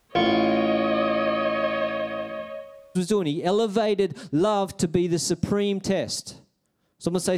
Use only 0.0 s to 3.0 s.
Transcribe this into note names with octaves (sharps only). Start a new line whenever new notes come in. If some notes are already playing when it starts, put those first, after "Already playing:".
A1 F4 C#5 D#5 C#6